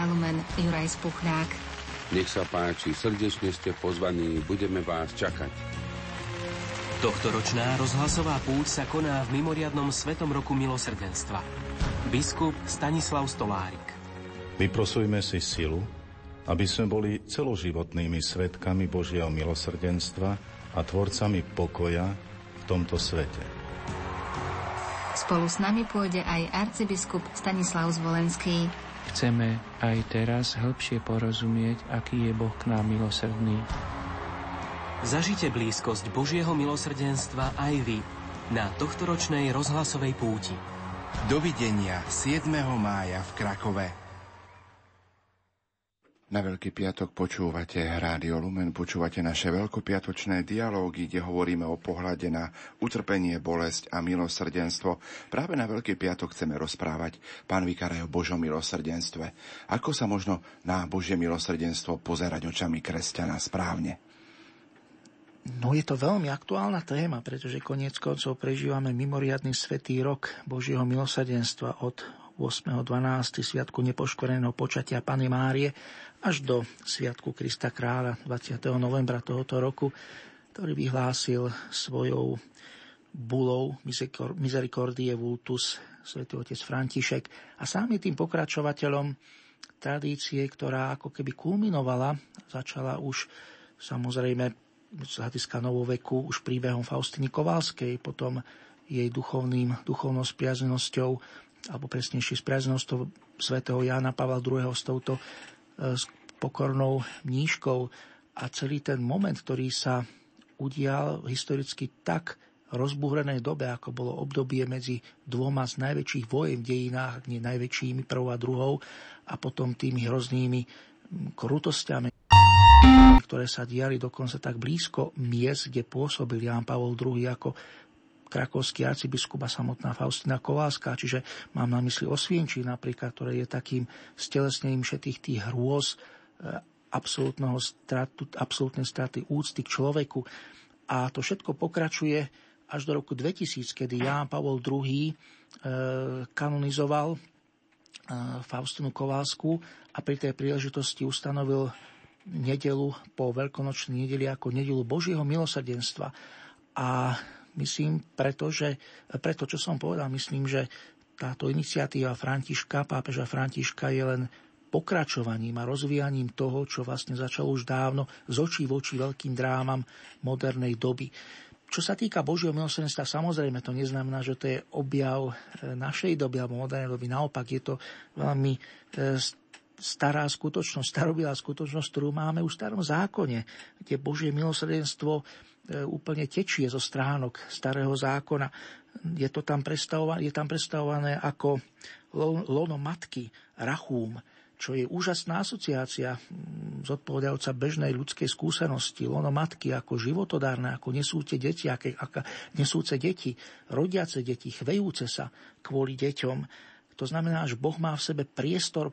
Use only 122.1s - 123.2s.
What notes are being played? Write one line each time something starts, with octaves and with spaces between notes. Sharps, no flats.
G2 A#5
C#2
C4
F1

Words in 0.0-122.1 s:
Lumen Juraj Spuchlák. Nech sa páči, srdečne ste pozvaní, budeme vás čakať. Tohtoročná rozhlasová púť sa koná v mimoriadnom Svetom roku milosrdenstva. Biskup Stanislav Stolárik. Vyprosujme si silu, aby sme boli celoživotnými svetkami Božieho milosrdenstva a tvorcami pokoja v tomto svete. Spolu s nami pôjde aj arcibiskup Stanislav Zvolenský. Chceme aj teraz hĺbšie porozumieť, aký je Boh k nám milosrdný. Zažite blízkosť Božieho milosrdenstva aj vy na tohtoročnej rozhlasovej púti. Dovidenia 7. mája v Krakove. Na Veľký piatok počúvate Rádio Lumen, počúvate naše veľkopiatočné dialógy, kde hovoríme o pohľade na utrpenie, bolesť a milosrdenstvo. Práve na Veľký piatok chceme rozprávať, pán Vikar, aj o Božom milosrdenstve. Ako sa možno na Božie milosrdenstvo pozerať očami kresťana správne? No je to veľmi aktuálna téma, pretože koniec koncov prežívame mimoriadný svetý rok Božieho milosrdenstva od 8.12. sviatku nepoškoreného počatia Pany Márie až do sviatku Krista Kráľa 20. novembra tohoto roku, ktorý vyhlásil svojou bulou Misericordie Vultus svätý otec František a sám je tým pokračovateľom tradície, ktorá ako keby kulminovala, začala už samozrejme z hľadiska novoveku už príbehom Faustiny Kovalskej, potom jej duchovným, duchovnou spriaznosťou, alebo presnejšie spriaznosťou svätého Jána Pavla II. s touto s pokornou mníškou. A celý ten moment, ktorý sa udial historicky tak rozbúhrenej dobe, ako bolo obdobie medzi dvoma z najväčších vojen v dejinách, nie najväčšími prvou a druhou, a potom tými hroznými krutosťami,